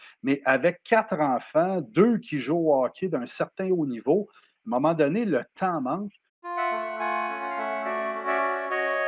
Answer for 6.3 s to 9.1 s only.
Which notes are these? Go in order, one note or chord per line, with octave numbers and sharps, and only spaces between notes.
F4
E5 F#5
A3
F4 F#5 G#5
C#4
F#5
F5
A3 E5 F#5
F#4 D5 E5
C#4
D5 E5
F#4
F#4 C#5 D#5